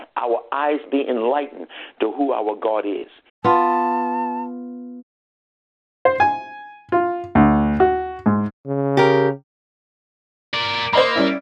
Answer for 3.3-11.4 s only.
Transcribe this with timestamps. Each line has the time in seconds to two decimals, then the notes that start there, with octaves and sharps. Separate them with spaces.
3.44 B3 F4 A5
6.05 C5
6.20 G#5
6.92 F4
7.35 D2
7.80 F#4
8.26 G#2
8.67 C#3
8.97 G4 A#4
10.54 A#4 D5
10.93 A#3 C5 D#5 B5
11.16 G3 C#4 E4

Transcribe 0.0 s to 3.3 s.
our eyes be enlightened to who our God is.